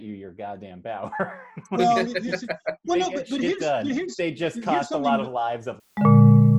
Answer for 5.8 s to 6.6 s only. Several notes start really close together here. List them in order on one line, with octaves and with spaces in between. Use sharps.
G#3 D3 A#2